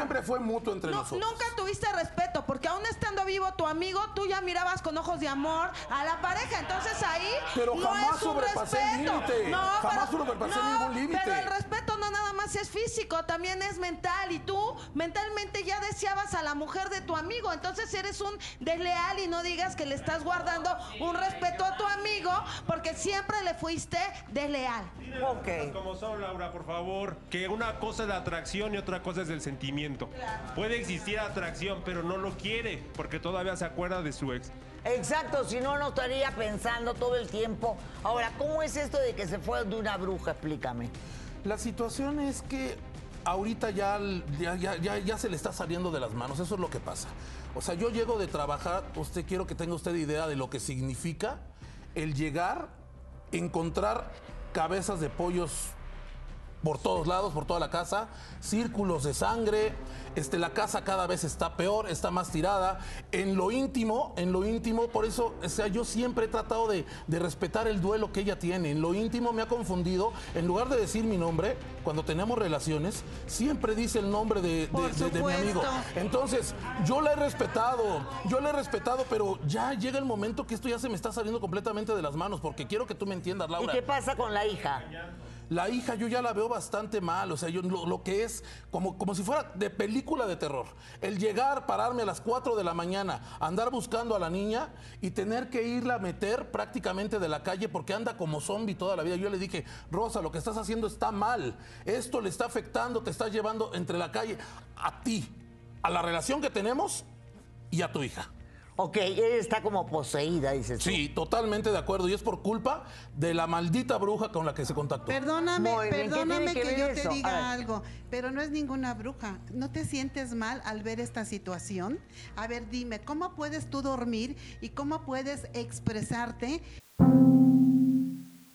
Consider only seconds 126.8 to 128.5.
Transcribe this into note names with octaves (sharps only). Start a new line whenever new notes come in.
C#3 F3 B3 C4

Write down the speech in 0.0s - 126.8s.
siempre fue mutua entre No, nosotros. Nunca tuviste respeto, porque aún estando vivo tu amigo, tú ya mirabas con ojos de amor a la pareja. Entonces ahí. Pero no jamás es un sobrepasé respeto. límite. No, Jamás pero- sobrepasé no, ningún límite. Pero el respeto no nada más es físico, también es mental. Y tú mentalmente ya deseabas a la mujer de tu amigo. Entonces eres un desleal y no digas que le estás guardando un respeto a tu amigo, porque siempre le fuiste desleal. Ok. Como son, Laura, por favor. Que una cosa es la atracción y otra cosa es el sentimiento. Puede existir atracción, pero no lo quiere porque todavía se acuerda de su ex. Exacto, si no, no estaría pensando todo el tiempo. Ahora, ¿cómo es esto de que se fue de una bruja? Explícame. La situación es que ahorita ya, ya, ya, ya- ya se le está saliendo de las manos, eso es lo que pasa. O sea, yo llego de trabajar, usted quiero que tenga usted idea de lo que significa el llegar, encontrar cabezas de pollos por todos lados, por toda la casa, círculos de sangre, este, la casa cada vez está peor, está más tirada. En lo íntimo, en lo íntimo, por eso, o sea, yo siempre he tratado de, de respetar el duelo que ella tiene. En lo íntimo me ha confundido, en lugar de decir mi nombre, cuando tenemos relaciones, siempre dice el nombre de, de- de- de mi amigo. Entonces, yo la he respetado, yo la he respetado, pero ya llega el momento que esto ya se me está saliendo completamente de las manos, porque quiero que tú me entiendas, ¿Y Laura. qué pasa con la hija? La hija yo ya la veo bastante mal, o sea, yo lo, que es como, como si fuera de película de terror. El llegar, pararme a las 4 de la mañana, andar buscando a la niña y tener que irla a meter prácticamente de la calle porque anda como zombie toda la vida. Yo le dije, Rosa, lo que estás haciendo está mal. Esto le está afectando, te estás llevando entre la calle a ti, a la relación que tenemos y a tu hija. Ok, ella está como poseída, dices tú. Sí, totalmente de acuerdo. Y es por culpa de la maldita bruja con la que se contactó. Perdóname, Muy bien, ¿qué perdóname que yo eso? te diga algo, pero no es ninguna bruja. ¿No te sientes mal al ver esta situación? A ver, dime, ¿cómo puedes tú dormir y cómo puedes expresarte?